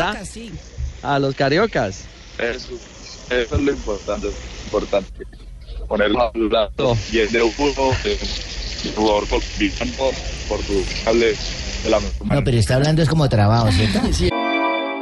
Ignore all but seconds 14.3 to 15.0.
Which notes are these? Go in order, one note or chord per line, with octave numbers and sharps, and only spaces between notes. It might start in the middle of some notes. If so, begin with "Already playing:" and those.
Already playing: A#3 C#4 E4 G4 D6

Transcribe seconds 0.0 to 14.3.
¿ah? A los cariocas. Eso, eso es lo importante. importante. Ponerlo a bien de uno, de de jugador colombiano, de la mejor No, pero está hablando es como trabajo, ¿cierto? Sí,